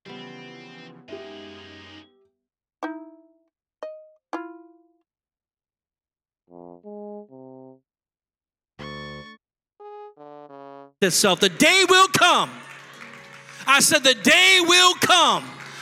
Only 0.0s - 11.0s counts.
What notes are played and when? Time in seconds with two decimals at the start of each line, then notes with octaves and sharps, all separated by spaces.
0.06 C#3 E3 F3 G3 B3 C4
1.08 F#2 G#3 A#3 D#4 G4 G#4 E5
2.83 D#4 E4
3.83 D#5
4.33 E4 F4
6.50 F2
6.85 G#3
7.31 C3
8.79 D2 C#6 A6
9.80 G#4
10.17 D3
10.49 C#3